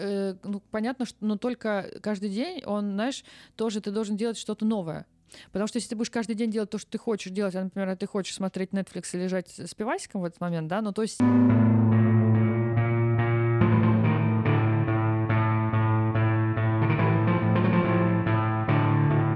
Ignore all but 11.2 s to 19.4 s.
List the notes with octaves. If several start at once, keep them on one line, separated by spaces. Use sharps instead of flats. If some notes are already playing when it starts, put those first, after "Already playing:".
Already playing: A2 B3
A2
A#2
A#2
A#2
A#2
A2 F3
E3
F3
A2 D#3
A2 D3
A2
A2
A2
A2
A2
D3
D#3
A2 E3
F3
A2
F3
F#3
F3
A2
A2
A2 D3
A2